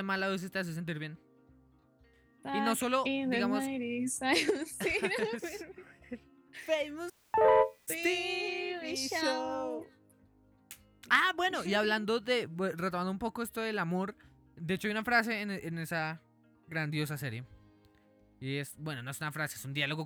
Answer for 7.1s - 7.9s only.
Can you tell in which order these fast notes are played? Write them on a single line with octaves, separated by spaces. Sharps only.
A5 A4 D#5 C5 B5